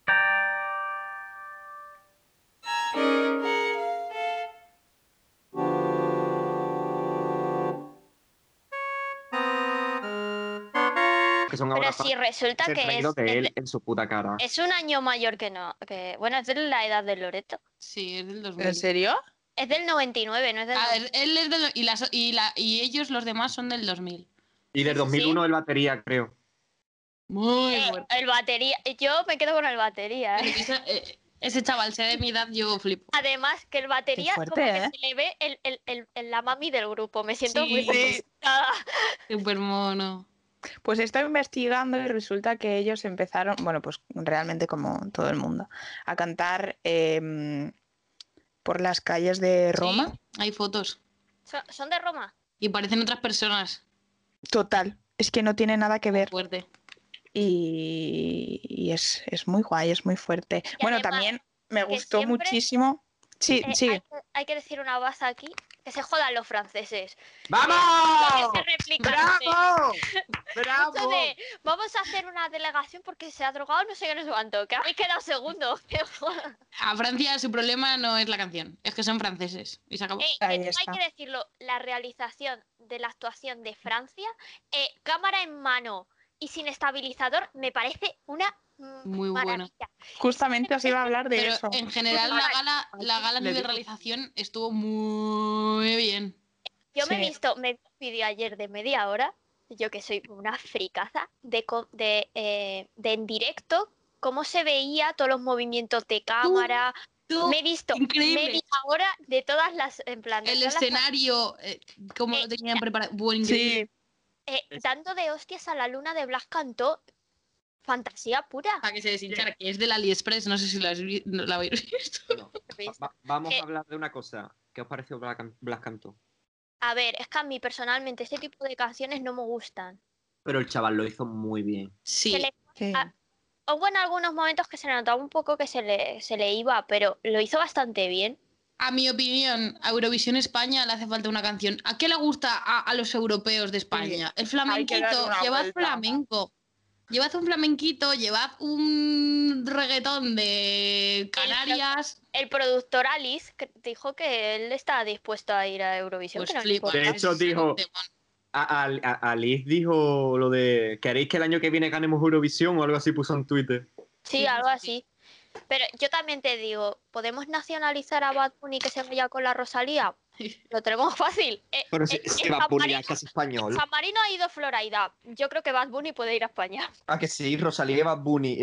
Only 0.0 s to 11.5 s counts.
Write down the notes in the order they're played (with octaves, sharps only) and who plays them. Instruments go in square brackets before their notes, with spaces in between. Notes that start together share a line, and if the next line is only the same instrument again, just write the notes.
[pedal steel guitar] D5 G5 A#5
[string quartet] G#5 A#5 E6
C#4 D#4 G#4 A#4 D5 D#5
G#4 A#4 F#5
F5
A4 F5
[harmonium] D3 F3 B3 D4 F#4 G4
[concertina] C#5
B3 C4 A#5 D#6
G#3 F6
B3 D4 C#5 C6
F4 C#5 F5 A#5 C#6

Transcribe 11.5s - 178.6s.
que son Pero ahora si fans, resulta se que es- de es él de- en su puta cara. Es un año mayor que no. Que, bueno, es de la edad de Loreto. Sí, es del 2000. ¿En serio? Es del 99, no es del. A ver, él es del. Y, las, y, la, y ellos, los demás, son del 2000. Y del 2001 el batería, creo. Muy Eh, fuerte. el batería. Yo me quedo con el batería. ¿eh? Ese, eh, ese chaval, sea de mi edad, yo flipo. Además, que el batería, fuerte, como que ¿eh? se le ve el, el, el- el- la mami del grupo. Me siento Sí. muy Sí. representada. Súper mono. Pues he estado investigando y resulta que ellos empezaron, bueno, pues realmente como todo el mundo, a cantar em, por las calles de Roma. Sí, hay fotos. ¿Son, son de Roma? Y parecen otras personas. Total, es que no tiene nada que ver. Fuerte. Y, y es, es muy guay, es muy fuerte. bueno, además, también me gustó siempre- muchísimo. Sí, Eh, sigue. hay, que, hay que decir una baza aquí. Que se jodan los franceses. ¡Vamos! ¡Bravo! ¡Bravo! de, vamos a hacer una delegación porque se ha drogado no sé qué, no sé cuánto. Que habéis quedado segundo. A Francia su problema no es la canción, es que son franceses. Y se acabó. Ey, Ahí que está. hay que decirlo, la realización de la actuación de Francia, eh, cámara en mano y sin estabilizador, me parece una Muy bueno. maravilla. Justamente os iba a hablar de Pero eso. en general la gala, la gala digo. realización estuvo muy bien. Yo me he Sí. visto, me vídeo ayer de media hora, yo que soy una fricaza, de, co- de, eh, de en directo, cómo se veía todos los movimientos de cámara. tú, me he visto increíble. media hora de todas las, en plan, de El todas las- escenario, eh, como lo tenían preparado, buen increíble. Sí, eh, dando de hostias a la luna de Blas cantó fantasía pura. Para que se deshinchara, que es del AliExpress, no sé si lo, has vi- habéis visto. Va- va- vamos Eh. a hablar de una cosa. ¿Qué os pareció Black, Black Canto? A ver, es que a mí personalmente este tipo de canciones no me gustan. Pero el chaval lo hizo muy bien. Sí, le- sí. Hubo en algunos momentos que se le notaba un poco que se le, se le iba, pero lo hizo bastante bien. A mi opinión, a Eurovisión España le hace falta una canción. ¿A qué le gusta a, a los europeos de España? El flamenquito, llevad vuelta. flamenco. Llevad un flamenquito, llevad un reggaetón de Canarias. El productor Alice dijo que él estaba dispuesto a ir a Eurovisión. Pues no. De hecho, dijo- un temón. A, a- a- Alice dijo lo de ¿queréis que el año que viene ganemos Eurovisión o algo así puso en Twitter? Sí, Sí, algo sí, así. Pero yo también te digo, ¿podemos nacionalizar a Bad Bunny que se vaya con la Rosalía? Lo tenemos fácil. Eh, Pero eh, si, si en Bad San Bunny Marino- es casi español. San Marino ha ido Floraida. Yo creo que Bad Bunny puede ir a España. Ah, que sí, Rosalía y Bad Bunny.